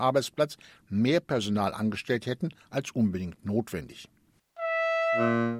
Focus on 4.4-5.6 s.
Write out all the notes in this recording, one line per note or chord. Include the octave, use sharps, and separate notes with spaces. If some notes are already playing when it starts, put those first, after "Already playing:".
E5
A#2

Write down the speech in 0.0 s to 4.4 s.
Arbeitsplatz mehr Personal angestellt hätten als unbedingt notwendig.